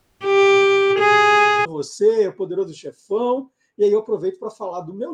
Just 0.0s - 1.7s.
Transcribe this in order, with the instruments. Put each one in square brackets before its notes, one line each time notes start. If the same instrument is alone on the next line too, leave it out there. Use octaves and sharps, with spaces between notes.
[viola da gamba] G4
G#4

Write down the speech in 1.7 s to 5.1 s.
você, o poderoso chefão. E aí eu aproveito para falar do meu